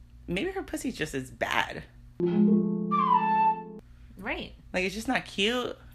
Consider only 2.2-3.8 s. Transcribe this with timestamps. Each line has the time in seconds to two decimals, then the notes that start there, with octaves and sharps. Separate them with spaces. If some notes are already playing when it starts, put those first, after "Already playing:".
Already playing: F3
2.31 G#3
2.48 A3
2.91 D6
2.99 C6
3.07 B5
3.14 A5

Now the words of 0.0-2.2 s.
Maybe her pussy's just as bad.